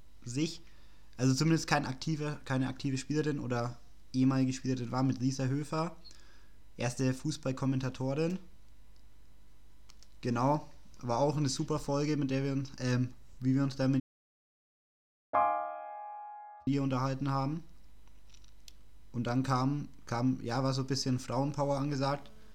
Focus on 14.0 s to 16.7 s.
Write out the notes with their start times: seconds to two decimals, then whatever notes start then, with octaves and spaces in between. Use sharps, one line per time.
15.33 D#5 F5 G5 G#5 C6 D6